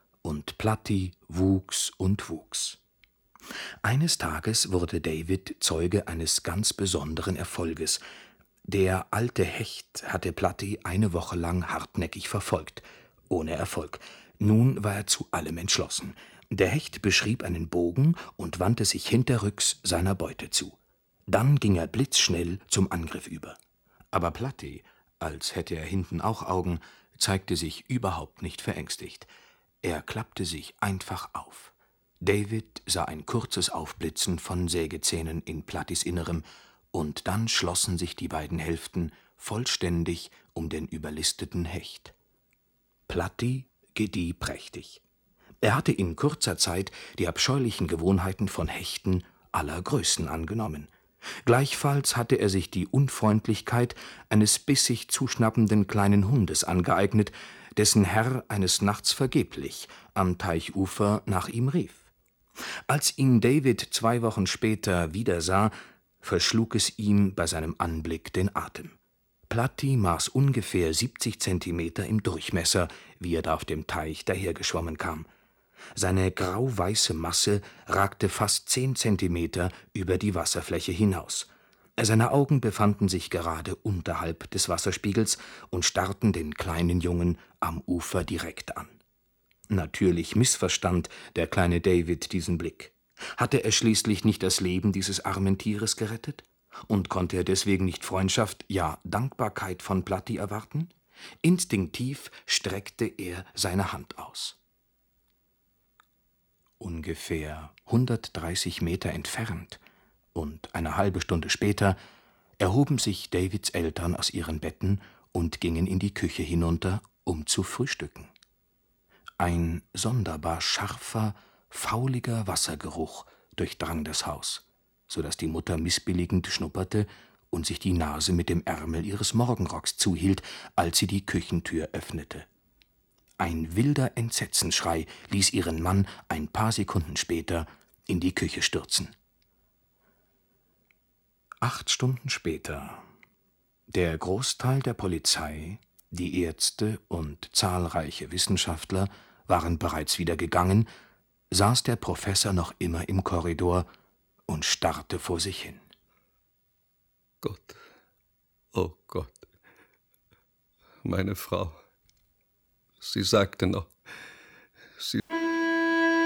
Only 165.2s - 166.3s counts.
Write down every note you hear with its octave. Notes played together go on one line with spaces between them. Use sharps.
E4